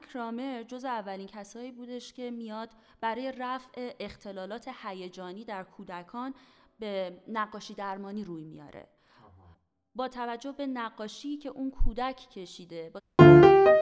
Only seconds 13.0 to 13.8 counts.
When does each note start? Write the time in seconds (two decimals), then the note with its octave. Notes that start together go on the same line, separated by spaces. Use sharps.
13.19 D2 D3 F3 F4
13.43 G4
13.66 D#5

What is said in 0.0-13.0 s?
کرامر جز اولین کسایی بودش که میاد برای رفع اختلالات هیجانی در کودکان به نقاشی درمانی روی میاره. با توجه به نقاشی که اون کودک کشیده با